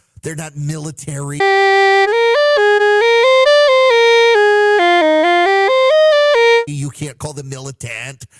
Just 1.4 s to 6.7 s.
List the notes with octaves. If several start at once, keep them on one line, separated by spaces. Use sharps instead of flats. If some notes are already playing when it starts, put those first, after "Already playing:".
Already playing: G4
G#4
A#4
D5
G#4
G#4
A#4
C5
D5
C5
A#4
G#4
F4
D#4
F4
G4
C5
D#5
D5
A#4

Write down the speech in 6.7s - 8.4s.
You can't call them militant.